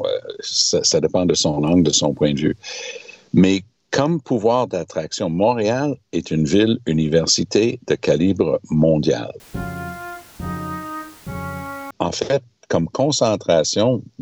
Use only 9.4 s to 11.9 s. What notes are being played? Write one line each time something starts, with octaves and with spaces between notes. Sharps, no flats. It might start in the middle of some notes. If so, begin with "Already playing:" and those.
F2 C#3 F#3 F4
F2 C#3 F#3 D#4
F2 C#3 F#3 C#4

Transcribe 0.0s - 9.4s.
Euh, ça, ça, dépend de son angle, de son point de vue. Mais comme pouvoir d'attraction, Montréal est une ville université de calibre mondial.